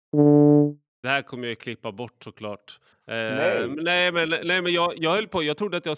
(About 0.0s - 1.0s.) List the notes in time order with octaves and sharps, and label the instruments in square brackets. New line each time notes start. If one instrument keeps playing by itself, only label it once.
[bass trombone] D3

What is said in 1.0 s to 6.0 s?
det här kommer jag klippa bort såklart. Uh, nej. nej, men, nej, men jag, jag höll på. Jag trodde att jag